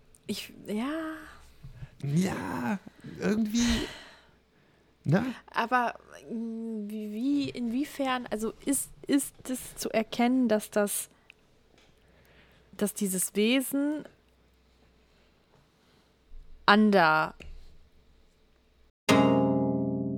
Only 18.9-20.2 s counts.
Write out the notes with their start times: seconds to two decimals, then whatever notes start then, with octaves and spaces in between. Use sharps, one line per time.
19.09 F#2 C3 G#3 A#5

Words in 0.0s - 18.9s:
Ich. Ja. Ja, irgendwie. Na? Aber mm, wie, inwiefern, also ist, ist es zu erkennen, dass das, dass dieses Wesen anderweitig